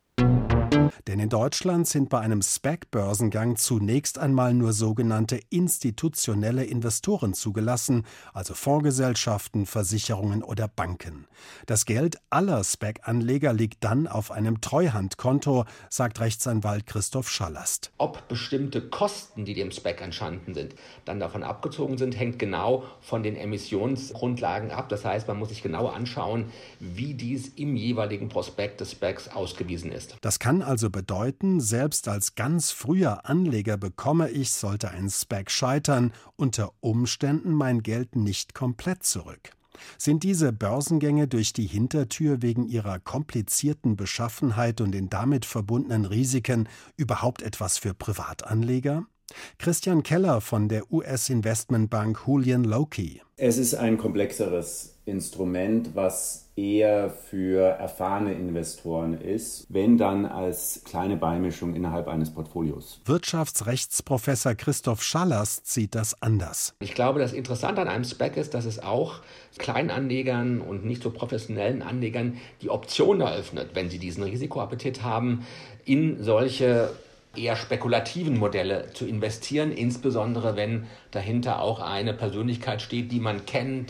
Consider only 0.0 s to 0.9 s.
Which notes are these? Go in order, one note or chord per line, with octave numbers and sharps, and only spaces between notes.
D1 B2
D1 A#2
E2 D3